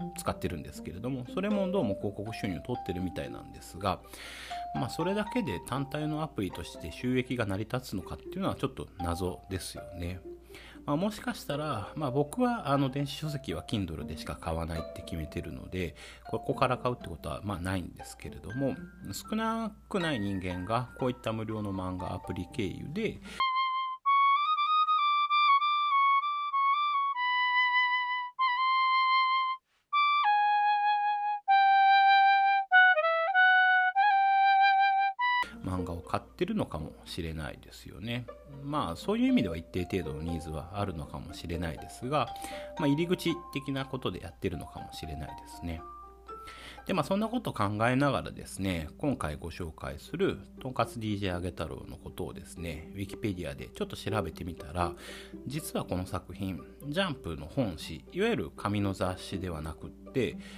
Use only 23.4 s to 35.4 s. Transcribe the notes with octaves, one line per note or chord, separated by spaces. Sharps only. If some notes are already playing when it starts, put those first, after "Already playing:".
Already playing: C6
C#6
D6
D#6
D6
D#6
D#6
D6
D6
C#6
D6
C#6
D6
C#6
D6
C#6
B5
C6
B5
C6
D6
G#5
G5
F#5
D#5
E5
G5
F#5
G5
G#5
G5
B5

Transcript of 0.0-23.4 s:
使ってるんですけれども、それもどうも広告収入を取ってるみたいなんですが、まあ、それだけで単体のアプリとして収益が成り立つのかっていうのはちょっと謎ですよね。まあ、もしかしたら、まあ、僕はあの電子書籍は Kindle でしか買わないって決めてるので、ここから買うってことはまあないんですけれども、少なくない人間がこういった無料の漫画アプリ経由で